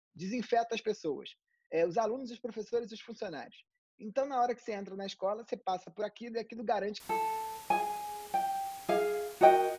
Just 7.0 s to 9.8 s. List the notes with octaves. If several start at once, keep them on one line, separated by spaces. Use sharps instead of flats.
A4
G#4 G#5
G5
G#4 F5
F#4 A#4 D#5 G5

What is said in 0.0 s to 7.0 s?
desinfeta as pessoas, é, os alunos, os professores e os funcionários. Então, na hora que você entra na escola, você passa por aquilo e aquilo garante